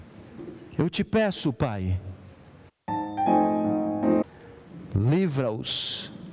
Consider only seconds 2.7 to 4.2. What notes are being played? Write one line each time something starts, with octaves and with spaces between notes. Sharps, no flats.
G#2 A5
G5
F3 A3 C4 D#4 G#5
G#2
F3 A3 C4 D#4